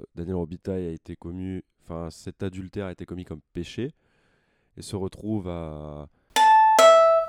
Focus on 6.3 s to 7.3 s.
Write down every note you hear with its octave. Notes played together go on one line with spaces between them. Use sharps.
A5
E5